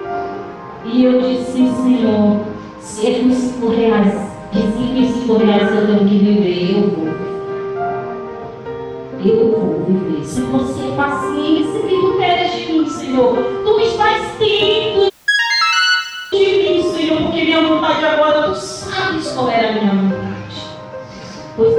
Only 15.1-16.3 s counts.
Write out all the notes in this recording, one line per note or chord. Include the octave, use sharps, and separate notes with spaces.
G#6
A#5
C7
E6
F#6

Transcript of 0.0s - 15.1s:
E eu disse, Senhor, se é por cinco reais, de cinco em cinco reais eu tenho que viver, eu vou. Eu vou viver. Se você é paciência que tu queres de mim, Senhor, tu estás tendo